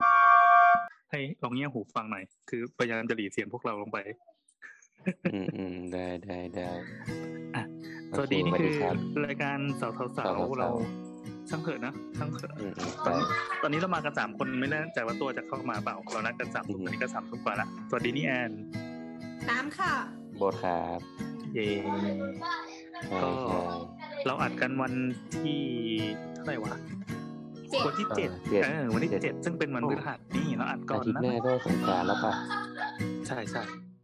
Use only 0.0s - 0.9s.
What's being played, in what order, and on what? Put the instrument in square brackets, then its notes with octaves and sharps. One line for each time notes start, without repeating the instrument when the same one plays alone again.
[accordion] F5 C#6 D6 G6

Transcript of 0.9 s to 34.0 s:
ให้ลองเงี่ยหูฟังหน่อย คือพยายามจะหลีเสียงพวกเราลงไปอืมอืมได้ได้ได้อะโอสวัสเคดีนี่สวัสคืดีอครับรายการสาวสาวสาสาววๆเราช่างเถอะนะช่างเถอะอืมอืมตอนได้นี้ตอนนี้เรามากันสามคนไม่แน่ใจว่าตัวจะเข้ามาเปล่า เรานัดกันสามทุ่มอืมตอนนี้ก็สามทุ่มกว่าละสวัสดีนี่แอนน้ำค่ะโบทครับเย่ใช่ก็ใช่เราอัดกันวันที่เท่าไหร่วะเจ็ดวันที่เจ็ดเจ็ดเออวันที่เจ็ดซึ่งเป็นวันพฤหัสนี่เราอัดก่ออานทิตย์นะหน้าก็สงกรารแล้วป่ะใช่ใช่